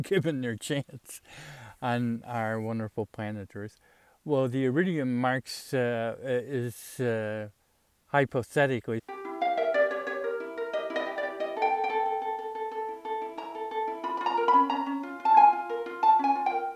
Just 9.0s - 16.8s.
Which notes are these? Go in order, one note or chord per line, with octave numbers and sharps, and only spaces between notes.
G4
E4
G4 F5
A#4 E5
G4 D5
G4 C#5
G4 C#5
A#4
E4
A#4
G4 D#5
E4
D#5
G4
D5
G4
E4 D#5
A4
G5
A4
G5
A4
A4
A4
A4
A4
A4
E4
A4
E4
E4 A#5
A4
A4
E4
F4 B5
B5
F4
A#5
A#4
B5
C#4
C#4 A#5
C#4
F4
F4
A5
F4 G#5
F4
A#4
F4
F4 A5
C#4 G#5
F4
G5
A#4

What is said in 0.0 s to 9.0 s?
given their chance on our wonderful planet Earth. Well, the iridium marks uh, is uh, hypothetically,